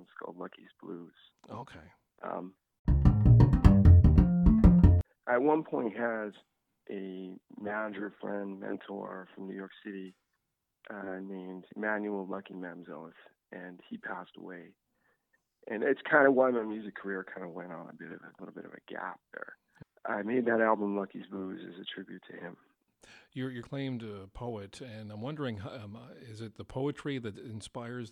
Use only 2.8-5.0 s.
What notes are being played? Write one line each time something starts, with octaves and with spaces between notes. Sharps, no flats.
C#2
G#2
A#1
C#3
C4
G2
F2
D#2
F3
A3
F3
F2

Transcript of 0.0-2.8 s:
It's called Lucky's Blues. Okay. Um,